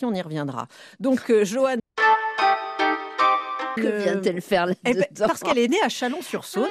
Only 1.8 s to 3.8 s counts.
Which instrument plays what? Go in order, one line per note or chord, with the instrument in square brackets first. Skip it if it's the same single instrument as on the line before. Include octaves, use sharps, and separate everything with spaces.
[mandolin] A3 D4 A4
A3 D#4 G4 D#6
A3 D#4 G4
C4 D#4 G4 D6
C4 D#4